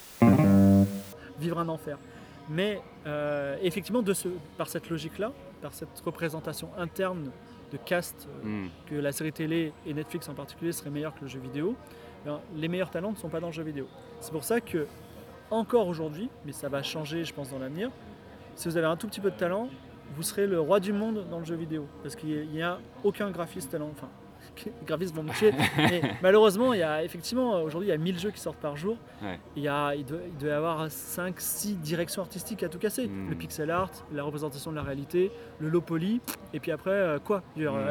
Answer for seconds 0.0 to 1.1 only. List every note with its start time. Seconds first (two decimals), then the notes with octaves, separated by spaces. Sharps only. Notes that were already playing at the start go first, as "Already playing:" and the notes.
0.22 A#2
0.27 G2
0.33 C3
0.38 D#3
0.44 G2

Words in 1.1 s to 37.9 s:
vivre un enfer. Mais euh, effectivement, de ce, par cette logique-là, par cette représentation interne de cast, euh, hmm. que la série télé et Netflix en particulier serait meilleure que le jeu vidéo, ben, les meilleurs talents ne sont pas dans le jeu vidéo. C'est pour ça que, encore aujourd'hui, mais ça va changer, je pense, dans l'avenir, si vous avez un tout petit peu de talent, vous serez le roi du monde dans le jeu vidéo. Parce qu'il n'y a aucun graphiste talent. Enfin, les graphistes vont me tuer. mais malheureusement, il y a effectivement, aujourd'hui, il y a 1000 jeux qui sortent par jour. Il, y a, il, doit, y avoir 5-6 directions artistiques à tout casser. Hmm. Le pixel art, la représentation de la réalité, le low poly, et puis après, euh, quoi? Hmm.